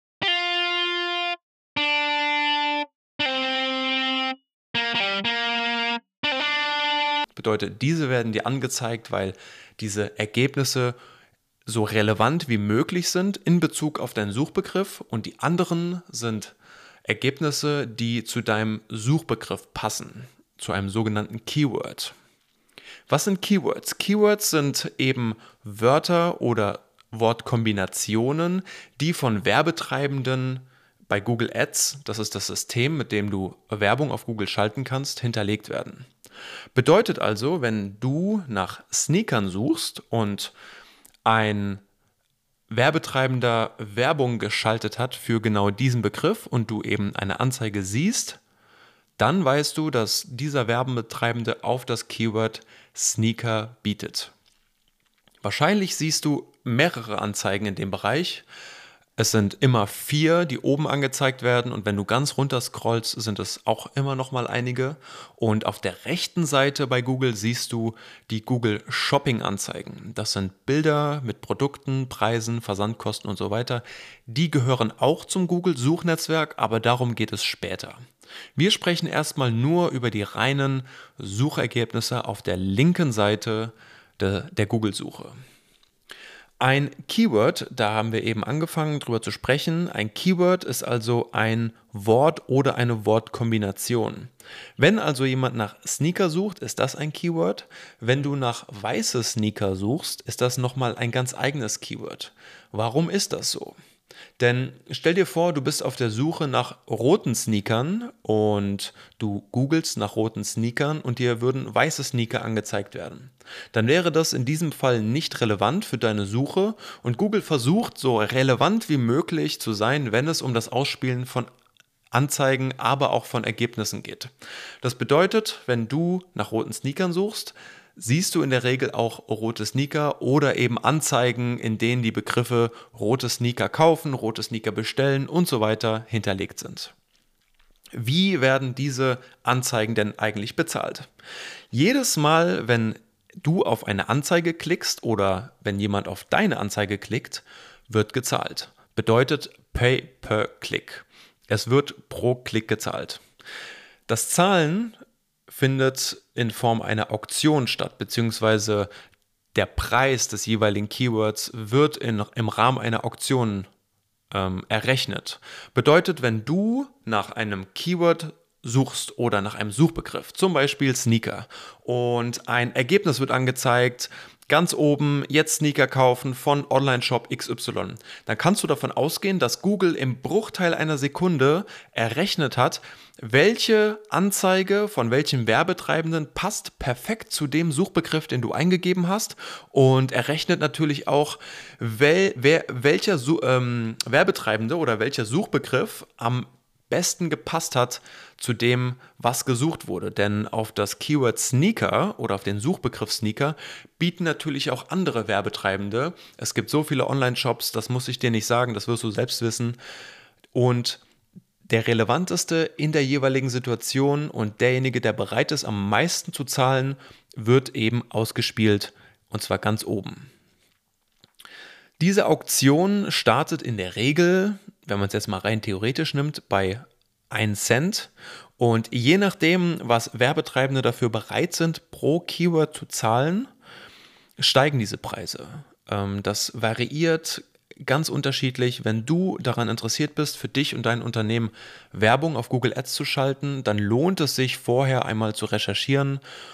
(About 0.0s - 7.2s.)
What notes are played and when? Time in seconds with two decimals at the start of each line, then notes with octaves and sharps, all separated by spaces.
0.23 G4
0.28 F4
1.77 D4
3.20 D4
3.26 C4
4.75 A#3
4.95 A#3
5.00 G3
5.25 A#3
6.24 D4
6.32 C4
6.40 D4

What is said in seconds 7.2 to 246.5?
Bedeutet, diese werden dir angezeigt, weil diese Ergebnisse so relevant wie möglich sind in Bezug auf deinen Suchbegriff und die anderen sind Ergebnisse, die zu deinem Suchbegriff passen, zu einem sogenannten Keyword. Was sind Keywords? Keywords sind eben Wörter oder Wortkombinationen, die von Werbetreibenden bei Google Ads, das ist das System, mit dem du Werbung auf Google schalten kannst, hinterlegt werden. Bedeutet also, wenn du nach Sneakern suchst und ein Werbetreibender Werbung geschaltet hat für genau diesen Begriff und du eben eine Anzeige siehst, dann weißt du, dass dieser Werbetreibende auf das Keyword Sneaker bietet. Wahrscheinlich siehst du mehrere Anzeigen in dem Bereich, es sind immer vier, die oben angezeigt werden und wenn du ganz runter scrollst, sind es auch immer noch mal einige. Und auf der rechten Seite bei Google siehst du die Google Shopping Anzeigen. Das sind Bilder mit Produkten, Preisen, Versandkosten und so weiter. Die gehören auch zum Google Suchnetzwerk, aber darum geht es später. Wir sprechen erstmal nur über die reinen Suchergebnisse auf der linken Seite der, der Google-Suche. Ein Keyword, da haben wir eben angefangen drüber zu sprechen. Ein Keyword ist also ein Wort oder eine Wortkombination. Wenn also jemand nach Sneaker sucht, ist das ein Keyword. Wenn du nach weiße Sneaker suchst, ist das nochmal ein ganz eigenes Keyword. Warum ist das so? Denn stell dir vor, du bist auf der Suche nach roten Sneakern und du googelst nach roten Sneakern und dir würden weiße Sneaker angezeigt werden. Dann wäre das in diesem Fall nicht relevant für deine Suche und Google versucht so relevant wie möglich zu sein, wenn es um das Ausspielen von Anzeigen, aber auch von Ergebnissen geht. Das bedeutet, wenn du nach roten Sneakern suchst, siehst du in der Regel auch rote Sneaker oder eben Anzeigen, in denen die Begriffe rote Sneaker kaufen, rote Sneaker bestellen und so weiter hinterlegt sind. Wie werden diese Anzeigen denn eigentlich bezahlt? Jedes Mal, wenn du auf eine Anzeige klickst oder wenn jemand auf deine Anzeige klickt, wird gezahlt. Bedeutet Pay per Click. Es wird pro Klick gezahlt. Das Zahlen findet in Form einer Auktion statt, beziehungsweise der Preis des jeweiligen Keywords wird in, im Rahmen einer Auktion ähm, errechnet. Bedeutet, wenn du nach einem Keyword suchst oder nach einem Suchbegriff, zum Beispiel Sneaker, und ein Ergebnis wird angezeigt, ganz oben jetzt Sneaker kaufen von Online-Shop XY. Dann kannst du davon ausgehen, dass Google im Bruchteil einer Sekunde errechnet hat, welche Anzeige von welchem Werbetreibenden passt perfekt zu dem Suchbegriff, den du eingegeben hast. Und errechnet natürlich auch, wel, wer, welcher ähm, Werbetreibende oder welcher Suchbegriff am besten gepasst hat zu dem, was gesucht wurde. Denn auf das Keyword Sneaker oder auf den Suchbegriff Sneaker bieten natürlich auch andere Werbetreibende. Es gibt so viele Online-Shops, das muss ich dir nicht sagen, das wirst du selbst wissen. Und der relevanteste in der jeweiligen Situation und derjenige, der bereit ist, am meisten zu zahlen, wird eben ausgespielt und zwar ganz oben. Diese Auktion startet in der Regel, wenn man es jetzt mal rein theoretisch nimmt, bei 1 Cent. Und je nachdem, was Werbetreibende dafür bereit sind, pro Keyword zu zahlen, steigen diese Preise. Ähm, das variiert ganz unterschiedlich. Wenn du daran interessiert bist, für dich und dein Unternehmen Werbung auf Google Ads zu schalten, dann lohnt es sich vorher einmal zu recherchieren